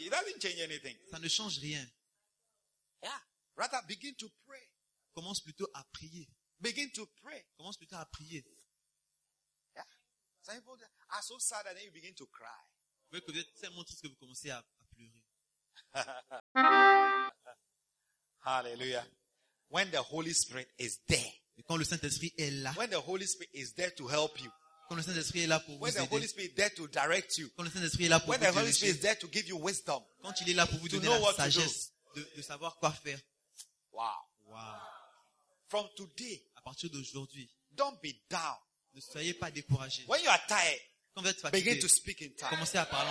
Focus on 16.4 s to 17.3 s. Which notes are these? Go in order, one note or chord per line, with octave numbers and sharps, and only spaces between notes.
C4
D#4
G4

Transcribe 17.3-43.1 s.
Hallelujah. When the Holy Spirit is there, Et quand le Saint-Esprit est là, when the Holy Spirit is there to help you, quand le Saint-Esprit est là pour vous when the Holy aider, Spirit is there to direct you, quand le Saint-Esprit est là pour when vous the Holy Spirit is there to give you wisdom, quand il est là pour vous To donner la sagesse de, de savoir quoi faire. wow. Wow. From today, À partir d'aujourd'hui, don't be down. ne soyez pas découragés. When you are tired, Quand vous êtes begin fatigué, to speak in tongues. commencez à parler